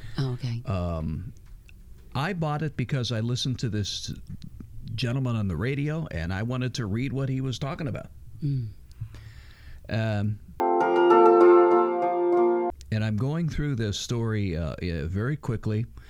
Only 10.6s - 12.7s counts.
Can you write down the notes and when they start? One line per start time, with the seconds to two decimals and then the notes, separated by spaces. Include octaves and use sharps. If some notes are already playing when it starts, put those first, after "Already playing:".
Already playing: A3 C4 F4 G4 A4
10.80 F3 A#4
10.96 A#4
11.10 A#3 F4 A4
11.25 A4
11.40 F3 F4
11.71 A#3 F4
12.02 F3
12.32 A#3 F4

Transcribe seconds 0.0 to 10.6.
oh, okay Um, I bought it because I listened to this gentleman on the radio and I wanted to read what he was talking about. Mm. Um,